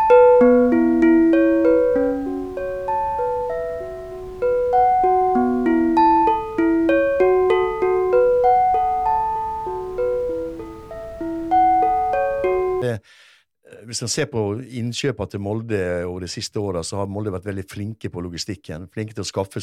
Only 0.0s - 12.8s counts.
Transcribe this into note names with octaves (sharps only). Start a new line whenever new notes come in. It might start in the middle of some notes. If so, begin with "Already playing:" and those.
Already playing: A5
B4
B3
E4
E4
C#5
B4
C#4
F#4
C#5
A5
B4
E5
F#4
F#4
B4
F#5
F#4
B3
E4
A5
A4
E4
C#5
F#4
A4
F#4
B4
F#5
A4
A5
A4
F#4
B4
E4
A4
E5
E4
F#5
A4
C#5
F#4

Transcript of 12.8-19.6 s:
det hvis man ser på innkjøpene til Molde over de siste åra, så har Molde vært veldig flinke på logistikken. Flinke til å skaffe